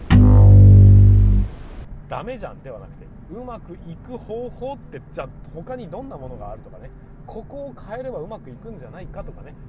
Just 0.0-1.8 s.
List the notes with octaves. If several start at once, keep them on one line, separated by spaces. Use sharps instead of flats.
G1 G2